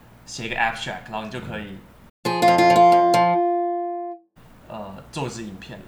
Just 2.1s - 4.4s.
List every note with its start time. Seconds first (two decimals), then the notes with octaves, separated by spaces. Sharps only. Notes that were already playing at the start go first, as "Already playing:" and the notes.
2.25 F3 G#4
2.42 F4
2.48 F2
2.58 F4
2.70 F3
2.76 F4
2.92 F2
3.14 F3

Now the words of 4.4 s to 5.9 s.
呃做支影片了。